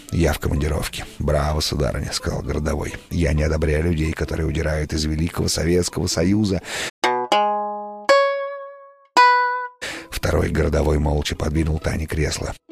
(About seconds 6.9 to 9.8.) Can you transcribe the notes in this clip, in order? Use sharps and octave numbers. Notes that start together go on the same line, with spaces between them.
B2
G#3
C#5
B4